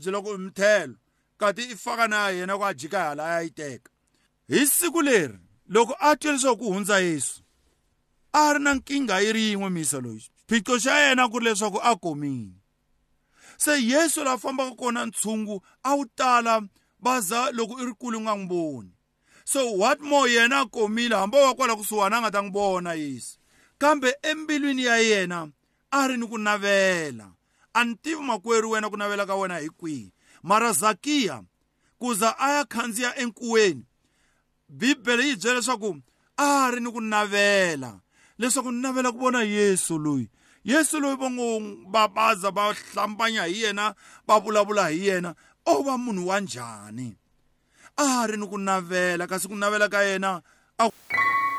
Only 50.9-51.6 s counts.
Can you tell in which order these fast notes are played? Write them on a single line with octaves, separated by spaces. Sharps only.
C#7 B6 C#6 A#6